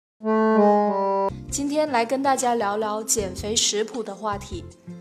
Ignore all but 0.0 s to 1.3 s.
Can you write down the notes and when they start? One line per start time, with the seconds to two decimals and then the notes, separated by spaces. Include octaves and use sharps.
0.23 A3
0.55 G#3
0.87 G3